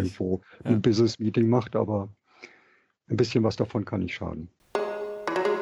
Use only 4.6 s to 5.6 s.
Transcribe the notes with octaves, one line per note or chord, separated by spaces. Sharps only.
G#3
E3
F#3
G#3